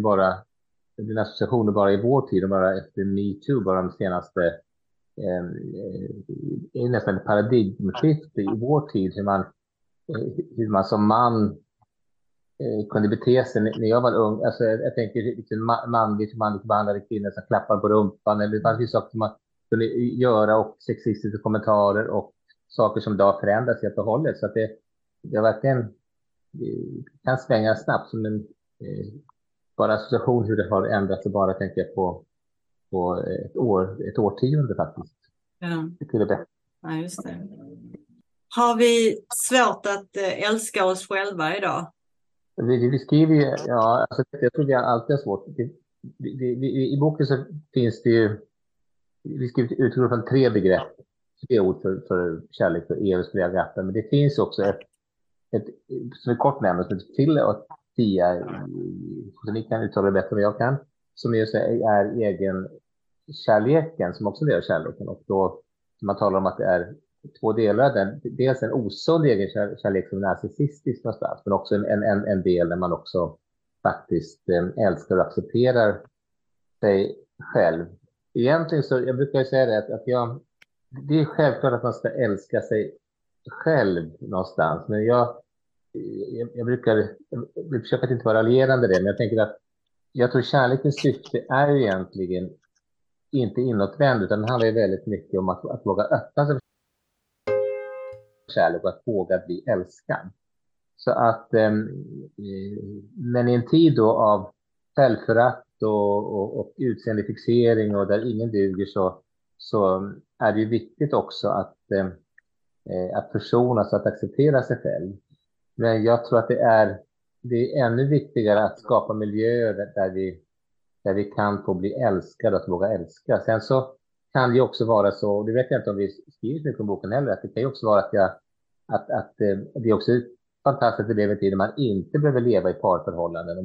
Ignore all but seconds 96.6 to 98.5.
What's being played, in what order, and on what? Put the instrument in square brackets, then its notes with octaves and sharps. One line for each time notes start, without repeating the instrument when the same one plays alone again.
[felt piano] G#4 C5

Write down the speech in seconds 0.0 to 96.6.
bara den associationen bara i vår tid och bara efter metoo, bara de senaste ehm, eh, är nästan ett paradigmskifte i vår tid, hur man, eh, hur man som man eh, kunde bete sig när jag var ung. Alltså, jag, jag tänker liksom manligt, manligt behandlade kvinnor som klappar på rumpan eller det fanns saker som man kunde göra och sexistiska kommentarer och saker som idag förändras helt och hållet. Så att det, det verkligen kan svänga snabbt som en eh, bara association hur det har ändrats och bara tänka på, på ett, år, ett årtionde faktiskt. Ja. Till det bättre. Ja, just det. Har vi svårt att eh, älska oss själva idag? Vi, vi skriver ju, ja, alltså, jag tror vi alltid har svårt. Vi, vi, vi, I boken så finns det ju, vi skriver utgår från tre begrepp, tre ord för, för kärlek, för Eros, för Agata, men det finns också ett, ett som är kort nämner, som heter Fille och Tia, ni kan uttala det bättre än vad jag kan, som just är egen kärleken som också är kärleken. Och då man talar om att det är två delar. Dels en osund egen kärlek som är narcissistisk någonstans, men också en, en, en del där man också faktiskt eh, älskar och accepterar sig själv. Egentligen så, jag brukar säga det att, att jag, det är självklart att man ska älska sig själv någonstans, men jag jag, jag brukar, jag försöker att inte vara raljerande det, men jag tänker att jag tror kärlekens syfte är ju egentligen inte inåtvänd, utan det handlar ju väldigt mycket om att, att våga öppna sig för